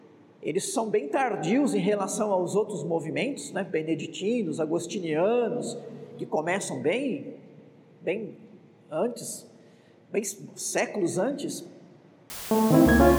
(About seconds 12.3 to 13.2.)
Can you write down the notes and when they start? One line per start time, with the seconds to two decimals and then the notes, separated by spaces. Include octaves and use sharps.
12.51 A3
12.71 D#3 C4 E4
12.86 C#2 A#3 G#6
13.00 C#4 F4